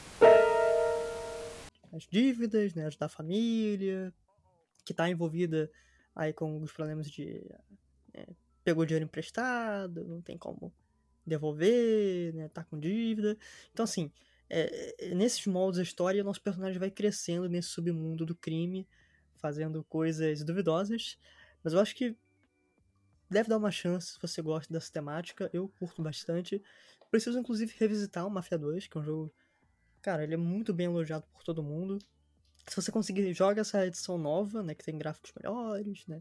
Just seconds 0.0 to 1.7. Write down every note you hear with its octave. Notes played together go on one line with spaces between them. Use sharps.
A4 A#4 D#5 E5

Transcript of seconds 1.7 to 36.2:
as dívidas, né, ajudar a família, que está envolvida aí com os problemas de né, pegou dinheiro emprestado, não tem como devolver, né, tá com dívida. Então assim, é, é, nesses moldes da história, nosso personagem vai crescendo nesse submundo do crime, fazendo coisas duvidosas. Mas eu acho que deve dar uma chance se você gosta dessa temática. Eu curto bastante. Preciso, inclusive, revisitar o Mafia 2, que é um jogo. Cara, ele é muito bem elogiado por todo mundo. Se você conseguir, joga essa edição nova, né? Que tem gráficos melhores, né?